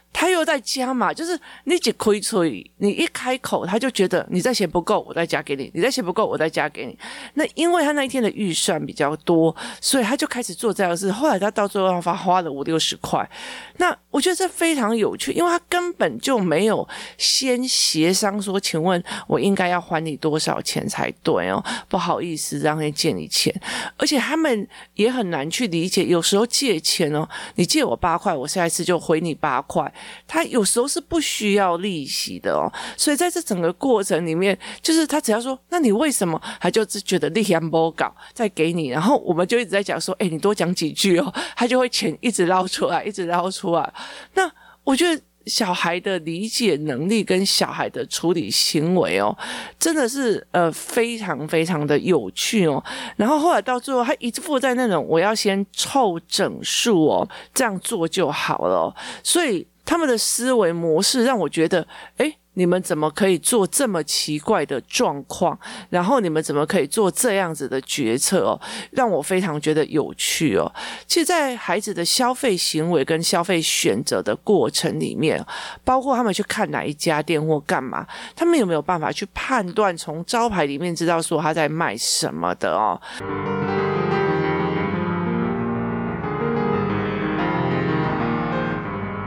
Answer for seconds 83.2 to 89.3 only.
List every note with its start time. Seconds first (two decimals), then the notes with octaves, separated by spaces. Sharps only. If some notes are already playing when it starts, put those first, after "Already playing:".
Already playing: G#1 G2 G3 A#4
83.29 D3
83.45 G2 A#4
83.62 D3
83.68 G4
83.78 G#3 G#4
83.95 F3
84.11 F2 G4
84.27 D#3
84.44 F2
84.60 G#3
84.76 G2
84.94 F3
85.09 G2
85.26 A#3
85.41 A#1 G4
85.58 A#2
85.75 A#1
85.91 G#3
86.07 D#2 F4
86.23 D3 G#4
86.40 A#3 A#4
86.56 G3 G#4
86.73 G#1
86.90 G#2
87.05 G#1
87.22 D#3
87.38 F2 F4
87.55 C3
87.71 G#3
87.88 D#3
88.03 A#1 D#4
88.20 A#2 F4
88.36 A#1
88.52 G#3 C5
88.70 G#1
88.85 G2
89.02 G#3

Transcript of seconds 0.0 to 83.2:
他又在加码，就是你只亏吹，你一开口他就觉得你在钱不够，我再加给你；你在钱不够，我再加给你。那因为他那一天的预算比较多，所以他就开始做这样的事。后来他到最后他花了五六十块。那我觉得这非常有趣，因为他根本就没有先协商说，请问我应该要还你多少钱才对哦？不好意思，让人借你钱，而且他们也很难去理解。有时候借钱哦，你借我八块，我下一次就回你八块。他有时候是不需要利息的哦，所以在这整个过程里面，就是他只要说，那你为什么？他就是觉得利息不够，再给你，然后我们就一直在讲说，哎，你多讲几句哦，他就会钱一直捞出来，一直捞出来。那我觉得小孩的理解能力跟小孩的处理行为哦，真的是呃非常非常的有趣哦。然后后来到最后，他一直附在那种我要先凑整数哦，这样做就好了，所以。他们的思维模式让我觉得，诶，你们怎么可以做这么奇怪的状况？然后你们怎么可以做这样子的决策哦？让我非常觉得有趣哦。其实，在孩子的消费行为跟消费选择的过程里面，包括他们去看哪一家店或干嘛，他们有没有办法去判断从招牌里面知道说他在卖什么的哦？